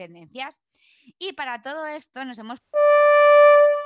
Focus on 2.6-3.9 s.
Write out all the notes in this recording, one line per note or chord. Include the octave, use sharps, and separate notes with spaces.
D5